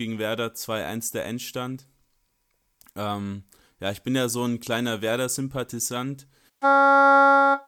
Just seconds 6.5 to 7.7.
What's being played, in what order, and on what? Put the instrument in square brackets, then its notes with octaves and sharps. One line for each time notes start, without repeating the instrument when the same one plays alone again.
[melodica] C#4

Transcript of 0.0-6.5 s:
gegen Werder 2-1 der Endstand. Ähm, ja, ich bin ja so ein kleiner Werder-Sympathisant